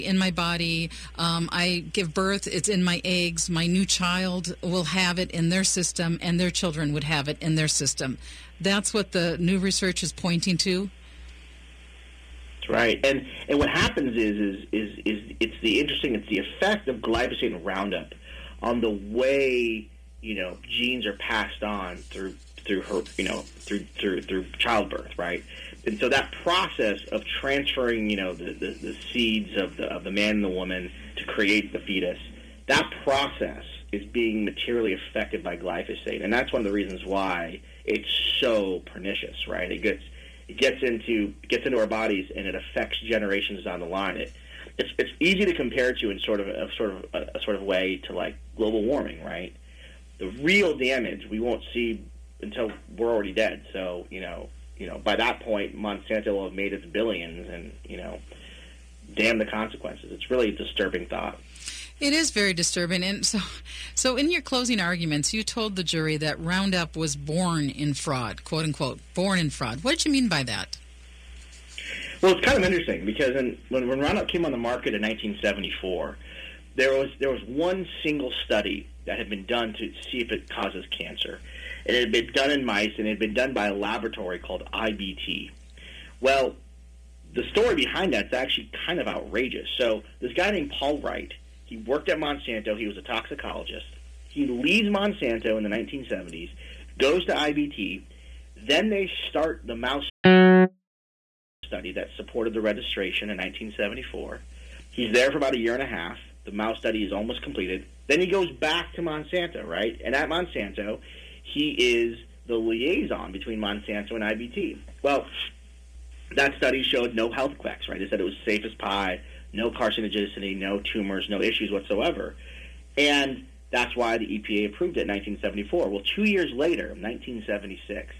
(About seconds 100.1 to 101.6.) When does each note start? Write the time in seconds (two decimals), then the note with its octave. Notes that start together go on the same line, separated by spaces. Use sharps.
100.25 F#3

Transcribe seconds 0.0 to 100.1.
in my body. Um, I give birth. It's in my eggs. My new child will have it in their system, and their children would have it in their system. That's what the new research is pointing to. Right. And and what happens is is is is it's the interesting it's the effect of glyphosate and Roundup on the way you know genes are passed on through through her you know through through through childbirth, right? And so that process of transferring you know the, the, the seeds of the of the man and the woman to create the fetus, that process is being materially affected by glyphosate, and that's one of the reasons why it's so pernicious, right? It gets it gets into gets into our bodies and it affects generations down the line. It, it's it's easy to compare to in sort of a sort of a, a sort of way to like global warming, right? The real damage we won't see until we're already dead. So you know, you know, by that point, Monsanto will have made its billions, and you know, damn the consequences. It's really a disturbing thought. It is very disturbing. And so, so in your closing arguments, you told the jury that Roundup was born in fraud, quote unquote, born in fraud. What did you mean by that? Well, it's kind of interesting because in, when, when Roundup came on the market in 1974, there was there was one single study that had been done to see if it causes cancer. It had been done in mice, and it had been done by a laboratory called IBT. Well, the story behind that's actually kind of outrageous. So this guy named Paul Wright he worked at Monsanto. He was a toxicologist. He leaves Monsanto in the 1970s, goes to IBT. Then they start the mouse